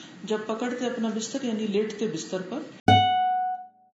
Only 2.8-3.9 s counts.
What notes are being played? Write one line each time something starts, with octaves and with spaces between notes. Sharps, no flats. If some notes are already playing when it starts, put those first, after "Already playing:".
F#5